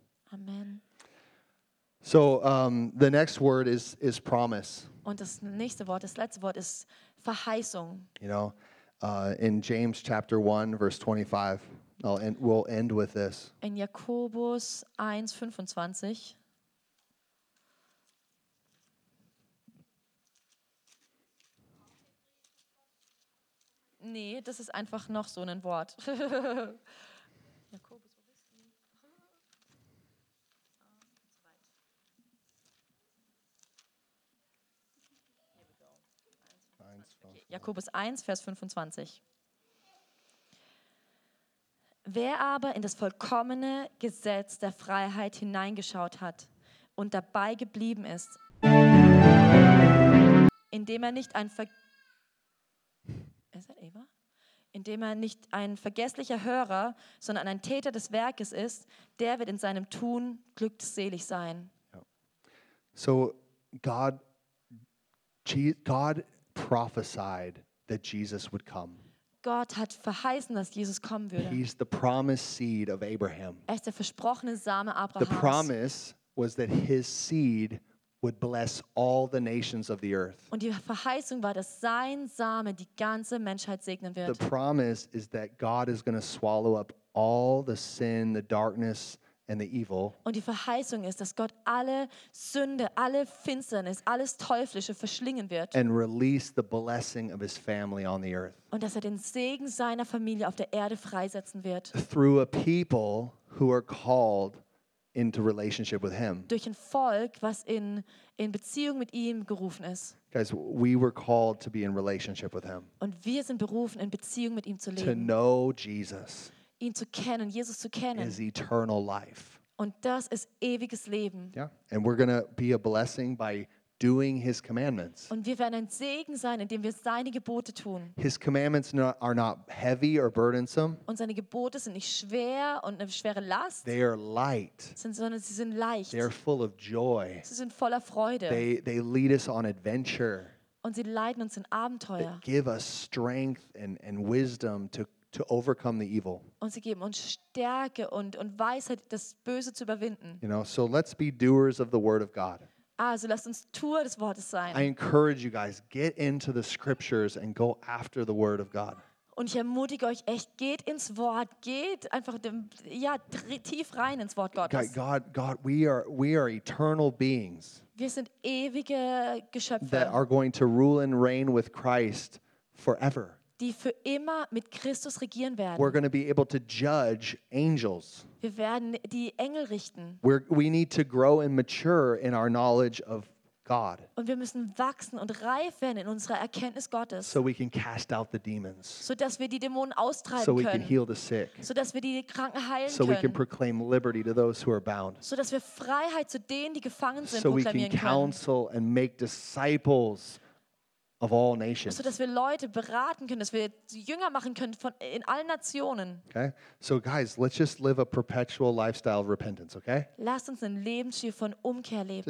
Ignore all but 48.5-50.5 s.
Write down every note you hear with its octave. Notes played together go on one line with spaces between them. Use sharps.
D3 A3 D4 A5
F#2 D3 F#3 A5
A2 E3 A3 D4 G5
E2 C3 F#3 C4 F#5
E2 C3 E3 E5
F#2 D3 F#3 C4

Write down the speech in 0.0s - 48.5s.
Amen. So um, the next word is is promise. Und das nächste Wort, das letzte Wort ist Verheißung. You know, uh, in James chapter one, verse twenty-five. I'll end, we'll end with this. In Jakobus 1, 25. Nee, das ist einfach noch so ein Wort. Jakobus, wo bist du? Jakobus 1, Vers 25. Wer aber in das vollkommene Gesetz der Freiheit hineingeschaut hat und dabei geblieben ist,